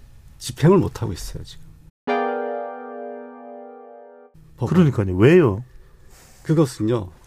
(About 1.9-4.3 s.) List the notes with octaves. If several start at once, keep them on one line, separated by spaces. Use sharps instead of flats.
B3 G#4 A#4 D5 F5 G5